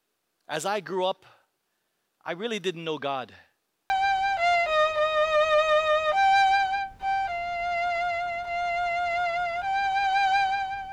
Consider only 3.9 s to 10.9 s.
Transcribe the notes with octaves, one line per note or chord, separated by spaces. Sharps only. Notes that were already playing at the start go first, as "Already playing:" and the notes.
Already playing: G5
F5
D#5
D#5
G5
G5
F5
F5
G5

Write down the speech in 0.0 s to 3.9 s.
As I grew up, I really didn't know God.